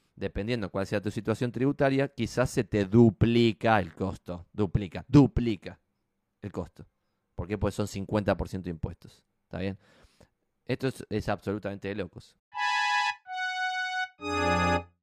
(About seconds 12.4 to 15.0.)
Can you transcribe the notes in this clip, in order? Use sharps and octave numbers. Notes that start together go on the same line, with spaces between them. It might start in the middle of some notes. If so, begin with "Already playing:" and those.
G#5 A5 B5
F#5
F2 D4 G#4 D#6